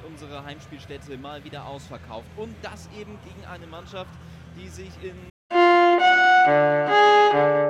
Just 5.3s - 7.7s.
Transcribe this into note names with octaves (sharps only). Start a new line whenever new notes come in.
F4
F#5
D3
G#4
D3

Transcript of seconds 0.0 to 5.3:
unsere Heimspielstätte mal wieder ausverkauft und das eben gegen eine Mannschaft, die sich in